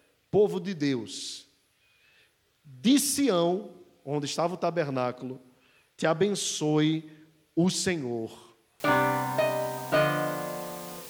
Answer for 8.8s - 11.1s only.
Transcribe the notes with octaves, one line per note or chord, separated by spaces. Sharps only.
C3 G3 B3 D4 D5
D#5
D3 F3 B3 D4 D#5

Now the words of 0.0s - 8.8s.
povo de Deus, de Sião, onde estava o tabernáculo, te abençoe o Senhor,